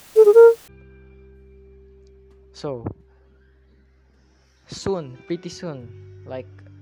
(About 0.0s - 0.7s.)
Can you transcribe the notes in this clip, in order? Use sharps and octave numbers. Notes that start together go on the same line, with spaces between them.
A4
G#4
A#4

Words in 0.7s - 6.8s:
So, soon, pretty soon, like